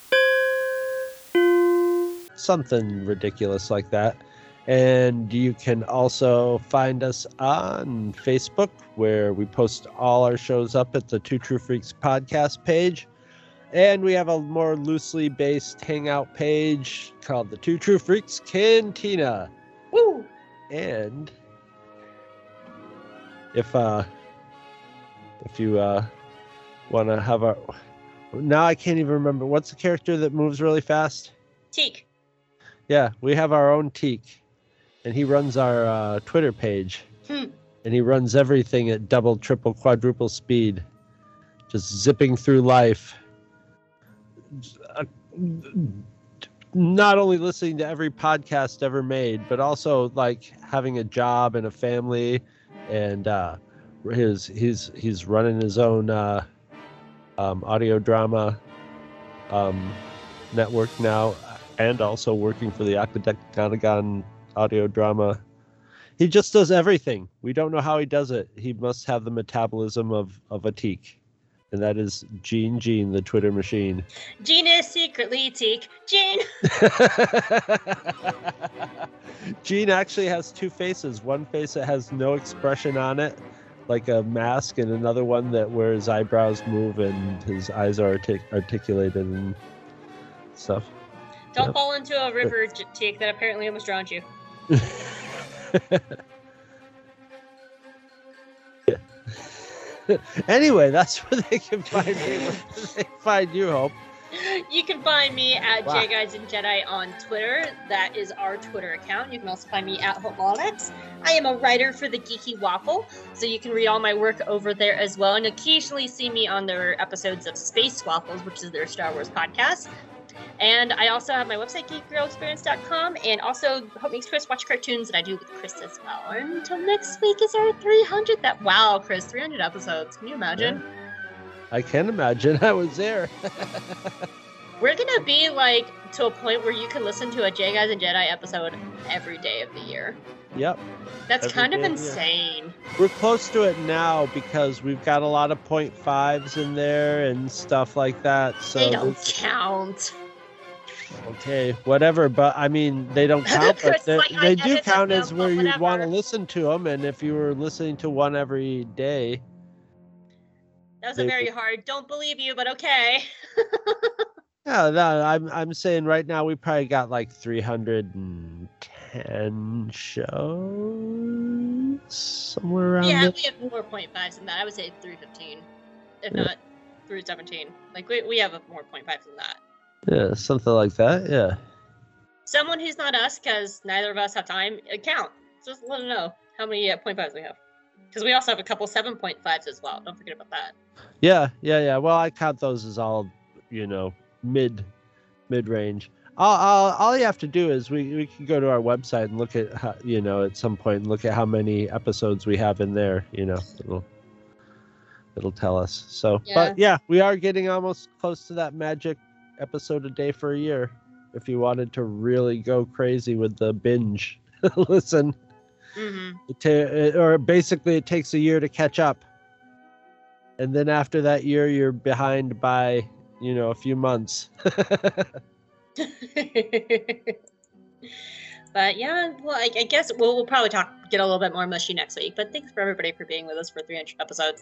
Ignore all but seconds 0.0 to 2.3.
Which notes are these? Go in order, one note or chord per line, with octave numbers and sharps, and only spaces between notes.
C5 G#6
F4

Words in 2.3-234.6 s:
something ridiculous like that. And you can also find us on Facebook, where we post all our shows up at the Two True Freaks podcast page. And we have a more loosely based hangout page called the Two True Freaks Cantina. Woo! And if uh if you uh want to have a now I can't even remember what's the character that moves really fast. Teek. Yeah, we have our own Teek, and he runs our uh, Twitter page, Hmm. and he runs everything at double, triple, quadruple speed, just zipping through life. Not only listening to every podcast ever made, but also like having a job and a family, and uh, his he's he's running his own uh, um, audio drama um, network now and also working for the Octagon audio drama. He just does everything. We don't know how he does it. He must have the metabolism of, of a Teek. And that is Gene Gene, the Twitter machine. Gene is secretly Teek. Gene. Gene actually has two faces. One face that has no expression on it, like a mask, and another one that where his eyebrows move and his eyes are artic- articulated and stuff. Don't fall into a river, Teek, that apparently almost drowned you. anyway, that's where they can find me. Where they find you, Hope. You can find me at Wow. J Guys and Jedi on Twitter. That is our Twitter account. You can also find me at Hopemolix. I am a writer for the Geeky Waffle, so you can read all my work over there as well, and occasionally see me on their episodes of Space Waffles, which is their Star Wars podcast. And I also have my website, geekgirlexperience.com, and also Hope Makes Chris watch cartoons that I do with Chris as well. And until next week is our 300th. That wow, Chris, 300 episodes. Can you imagine? I can imagine. I was there. We're gonna be like to a point where you can listen to a J Guys and Jedi episode every day of the year. yep. That's Every kind of day of year. insane. We're close to it now because we've got a lot of point fives in there and stuff like that. So they don't count. Okay, whatever. But I mean, they don't count, but they, like, they do count as where you'd want to listen to them. And if you were listening to one every day, That was They- a very hard. Don't believe you, but okay. yeah, no, I'm I'm saying right now we probably got like 310 shows somewhere around yeah, there. we have more point fives than that. I would say three fifteen, if Yeah. not three seventeen. Like we we have a more point fives than that. Yeah, something like that. Yeah. Someone who's not us, because neither of us have time, count. Just let them know how many uh, point fives we have. Because we also have a couple seven point fives as well. Don't forget about that. Yeah, yeah, yeah. Well, I count those as all you know, mid mid range. All, all, all you have to do is we, we can go to our website and look at how, you know at some point and look at how many episodes we have in there. You know, it'll it'll tell us. So, but yeah, we are getting almost close to that magic episode a day for a year. If you wanted to really go crazy with the binge, listen. hmm It ta- or basically, it takes a year to catch up, and then after that year, you're behind by you know a few months. but yeah, well, I, I guess we'll, we'll probably talk get a little bit more mushy next week. But thanks for everybody for being with us for 300 episodes.